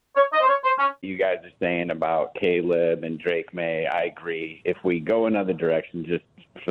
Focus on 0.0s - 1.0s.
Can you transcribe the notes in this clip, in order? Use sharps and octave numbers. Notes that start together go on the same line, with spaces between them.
C#5
D#5
C5
C#5
C5
C#4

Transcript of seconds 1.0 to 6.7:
you guys are saying about Caleb and Drake Maye. I agree. If we go another direction, just for